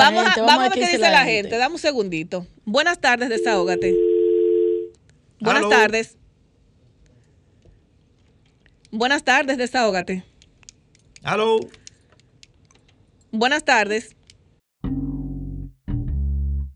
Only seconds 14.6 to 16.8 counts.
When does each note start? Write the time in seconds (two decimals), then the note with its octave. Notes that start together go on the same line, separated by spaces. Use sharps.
14.84 F#1 C4
15.88 E1 A#1
16.08 C#2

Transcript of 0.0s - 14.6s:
la Vamos a, gente, vamos a ver qué dice la gente. gente. Dame un segundito. Buenas tardes, desahógate. Buenas tardes. Buenas tardes, desahógate. Aló. Buenas tardes.